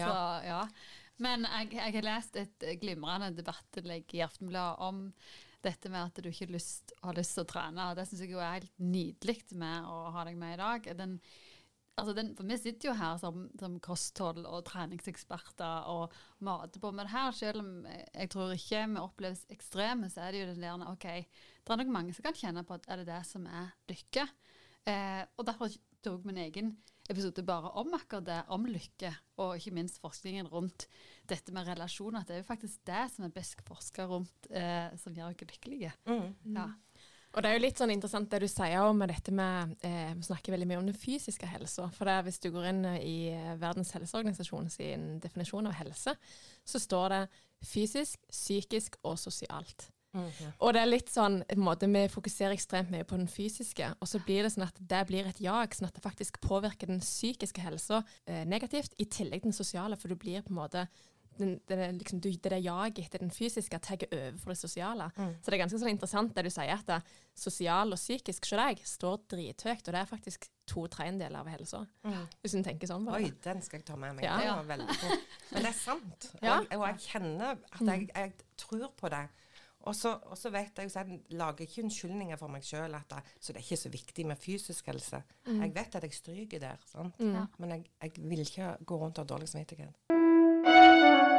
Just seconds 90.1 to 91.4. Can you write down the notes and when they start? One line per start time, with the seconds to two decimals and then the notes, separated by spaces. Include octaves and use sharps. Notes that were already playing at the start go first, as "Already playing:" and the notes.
Already playing: E4
90.66 E4 F#5
91.02 D4
91.14 C#4